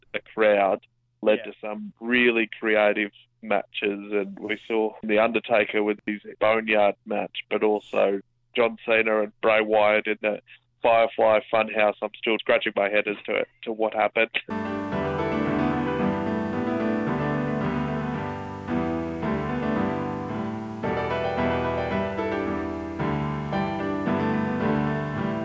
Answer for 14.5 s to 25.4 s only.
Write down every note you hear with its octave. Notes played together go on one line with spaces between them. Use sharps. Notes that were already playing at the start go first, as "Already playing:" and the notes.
Already playing: G2 G3 A3 D4
D4 G4
E2 D3 G3 B4 E5
G4 B4
E4 A4
A3 D4
E2 D3 G3 A3 D4
B3 E4
B3
G4 B4
G2 E3 G3 B3
A3
A2 G3 B3
B3 E4
A3 D4
D2 D3 G3 B3
A3 D4
B3
A3
D2 D3 G3 B3
B3
A3
B3
G2 G3
E2 E3 G3 B3
D2 D3 G3 A3
A3
B3
A3 D4
G2 D3 G3 B3 E4
A2
G3
E2 B2 G3 A4 D5
A4 D5
B4 E5
D5 G5
E2 B2 G3 B4 E5
G4 B4
B4 E5
D5 G5
G2 G3 B4 E5
E4 A4
D4 G4
E2 E3 G3
D2 D3 G3
G2 E3 G3 D5 G5
D4 G4
G2 D3 G3 B3 E4
A3
A3
B3
D2 D3 G3 A3 D4
A3
A2 E3 G3